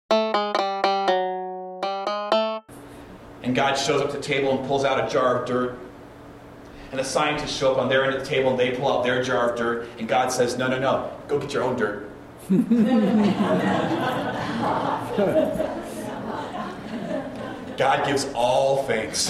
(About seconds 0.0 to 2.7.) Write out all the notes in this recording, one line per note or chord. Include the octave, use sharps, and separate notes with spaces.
A3
G#3
G#3
G3
G3
F#3
G3
G#3
A3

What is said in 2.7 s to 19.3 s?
And God shows up to the table and pulls out a jar of dirt. And the scientists show up on their end of the table and they pull out their jar of dirt. And God says, No, no, no, go get your own dirt. God gives all things.